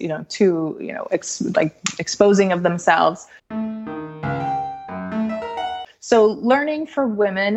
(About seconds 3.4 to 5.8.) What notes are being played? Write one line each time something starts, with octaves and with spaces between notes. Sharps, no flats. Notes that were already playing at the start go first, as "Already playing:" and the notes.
A3
D#3
C#2
G5
F#2
A3
E5
A#4
F#5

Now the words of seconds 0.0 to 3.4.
you know too you know ex- like exposing of themselves.